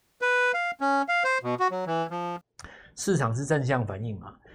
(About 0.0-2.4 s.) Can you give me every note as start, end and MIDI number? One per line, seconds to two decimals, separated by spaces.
0.21 0.52 71
0.54 0.71 77
0.81 1.02 61
1.08 1.23 77
1.24 1.38 72
1.43 1.55 47
1.60 1.68 66
1.71 1.85 54
1.87 2.07 52
2.10 2.36 53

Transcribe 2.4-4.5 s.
市场是正向反应嘛？